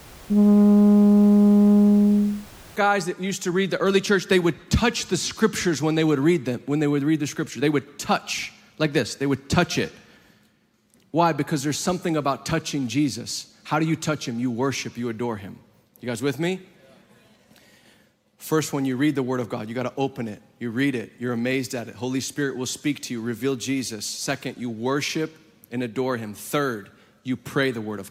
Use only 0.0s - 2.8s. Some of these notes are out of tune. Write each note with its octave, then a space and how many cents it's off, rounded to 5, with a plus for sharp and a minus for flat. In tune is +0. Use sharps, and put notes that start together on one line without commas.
G#3 -15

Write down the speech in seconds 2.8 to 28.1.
guys that used to read the early church, they would touch the scriptures when they would read them, when they would read the scripture. They would touch like this, they would touch it. Why? Because there's something about touching Jesus. How do you touch him? You worship, you adore him. You guys with me? First, when you read the Word of God, you got to open it. You read it. You're amazed at it. Holy Spirit will speak to you, reveal Jesus. Second, you worship and adore Him. Third, you pray the Word of